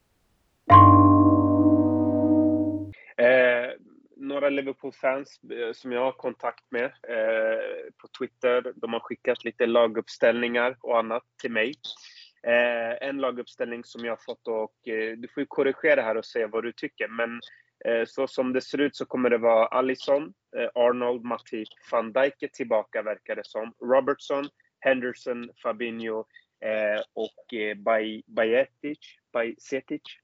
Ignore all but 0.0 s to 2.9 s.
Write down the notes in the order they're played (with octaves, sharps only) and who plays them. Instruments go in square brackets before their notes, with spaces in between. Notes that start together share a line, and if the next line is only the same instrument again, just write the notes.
[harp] G2 [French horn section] B3 D4 D#4 [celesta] F5 C6 C#6